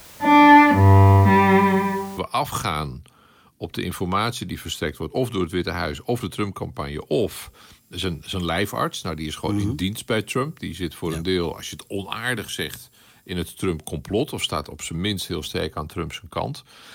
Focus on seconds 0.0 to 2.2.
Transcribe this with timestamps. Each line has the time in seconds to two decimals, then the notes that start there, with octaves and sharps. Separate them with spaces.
0.23 D4
0.75 G2
1.28 G3